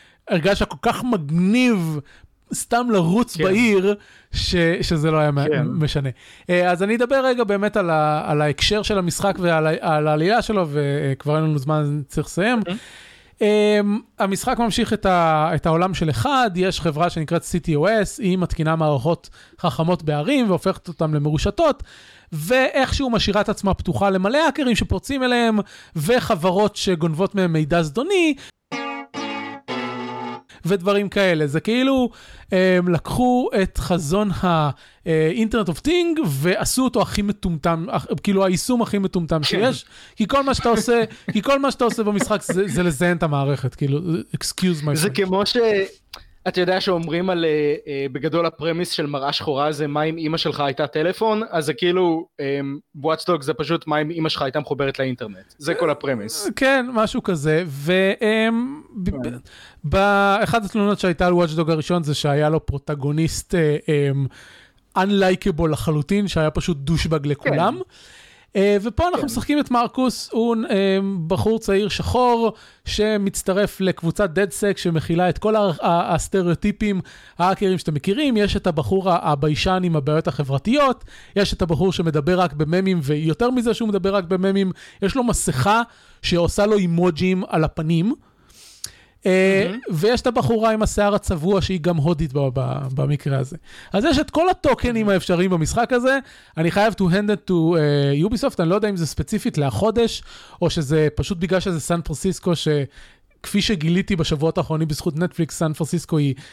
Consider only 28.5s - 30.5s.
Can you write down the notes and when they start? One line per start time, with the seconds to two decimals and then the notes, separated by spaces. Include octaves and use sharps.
28.72 A#3 C#4
29.14 G#2 C#4
29.68 A#2 A4 E5